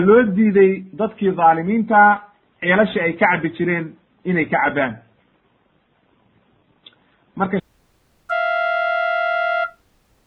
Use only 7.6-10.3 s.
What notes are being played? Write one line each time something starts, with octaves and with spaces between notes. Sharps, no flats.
E5 F5